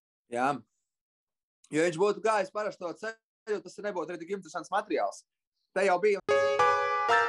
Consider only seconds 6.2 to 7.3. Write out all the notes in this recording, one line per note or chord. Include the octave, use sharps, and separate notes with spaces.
G#4 C#5
B4 G#5 D6
A#4 F5 A#5 E6 G6 A6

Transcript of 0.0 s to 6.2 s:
Jā, jo viņš būtu gājis parasto ceļu, tas nebūtu arī tik interesants materiāls te jau bija.